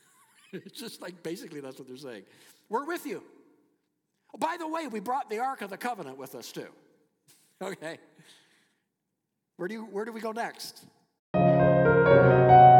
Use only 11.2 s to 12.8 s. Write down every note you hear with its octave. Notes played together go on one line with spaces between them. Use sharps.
C#3 F3 D#5
C5
A#4
C#5
C3 F#3 C5
D#5
F#5